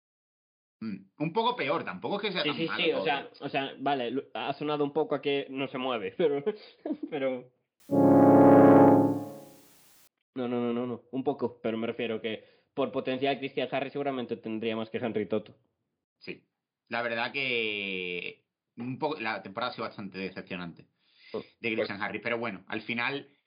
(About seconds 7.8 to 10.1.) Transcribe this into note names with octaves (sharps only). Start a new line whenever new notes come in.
A2 D3 F3 G#3 C#4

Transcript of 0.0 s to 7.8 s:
Mm, Un poco peor, tampoco es que sea Sí, tan sí, malo sí, o sea, o sea, vale, ha sonado un poco a que no se mueve, pero, pero,